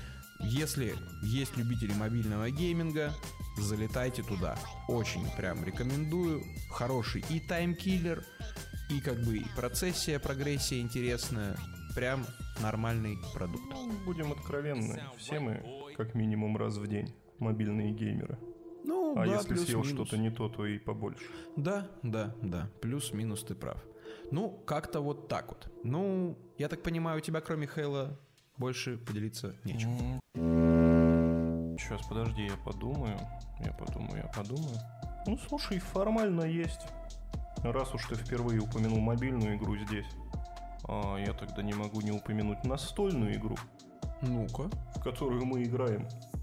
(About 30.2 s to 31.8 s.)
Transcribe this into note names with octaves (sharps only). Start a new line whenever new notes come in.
E2